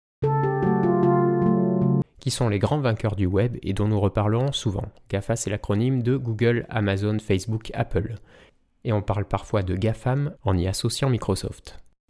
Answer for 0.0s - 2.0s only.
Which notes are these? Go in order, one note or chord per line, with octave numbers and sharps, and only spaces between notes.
C#3 A4
G4
F#3 A3 F#4
F4
C#3 F4
F#3 A3
C#3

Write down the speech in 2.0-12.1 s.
qui sont les grands vainqueurs du web et dont nous reparlerons souvent. GAFA, c'est l'acronyme de Google, Amazon, Facebook, Apple. Et on parle parfois de GAFAM en y associant Microsoft.